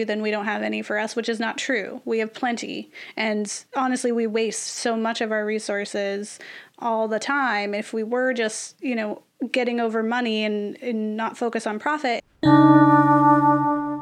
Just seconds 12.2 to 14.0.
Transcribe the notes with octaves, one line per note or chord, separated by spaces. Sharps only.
C#3 D4 D#4